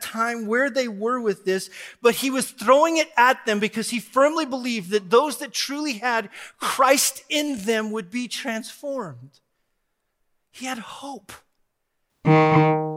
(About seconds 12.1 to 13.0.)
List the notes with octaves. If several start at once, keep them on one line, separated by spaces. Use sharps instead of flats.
D#3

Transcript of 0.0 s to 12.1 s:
time where they were with this, but he was throwing it at them because he firmly believed that those that truly had Christ in them would be transformed. He had hope.